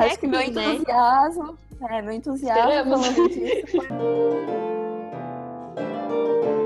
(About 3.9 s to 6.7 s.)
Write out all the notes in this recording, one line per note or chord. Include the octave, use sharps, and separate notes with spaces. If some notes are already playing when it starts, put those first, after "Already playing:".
Already playing: C3 F3 A#3 D4
A#4 D5
G4 A#4
E4 G4
G2 F3 A3 F4 A4
E2 C3 E3
A2 E3 G3 A#3 D4 C5 E5
D5 F5
A#4 D5
G4 A#4
D3 A3 C4 F4 A4